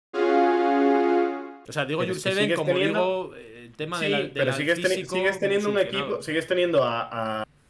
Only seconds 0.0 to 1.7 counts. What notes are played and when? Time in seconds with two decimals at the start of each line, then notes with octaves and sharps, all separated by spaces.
0.13 C#4 F4 F#4 G#4 F5